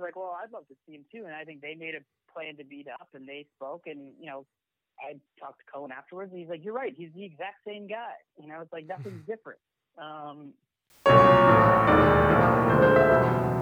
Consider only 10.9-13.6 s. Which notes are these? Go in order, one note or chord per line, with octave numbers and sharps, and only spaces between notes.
C2 A#2 F#3 C#5
A1 A2 F3
E1 D#2 D#3 G#3 D5
B1 A2 F3 A#3
D2 D3 F3 G#3 C5
C5
E5
F#1 E2 B2 G3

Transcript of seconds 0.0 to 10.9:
like, "Well, I'd love to see him too," and I think they made a plan to meet up, and they spoke, and you know, I talked to Cone afterwards, and he's like, "You're right, he's the exact same guy." You know, it's like nothing's different. Um,